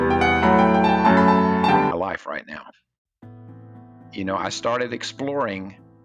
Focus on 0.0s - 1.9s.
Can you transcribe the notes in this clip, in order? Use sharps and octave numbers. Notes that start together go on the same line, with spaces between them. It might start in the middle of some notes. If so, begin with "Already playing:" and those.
Already playing: E2 C3 G3 B3
G5
F#5
A2 F#3 A3 B5
G5
G5
A5
G5
F#2 F#3 A3 A5
B5
A5
A5
D3 G3 B3 G5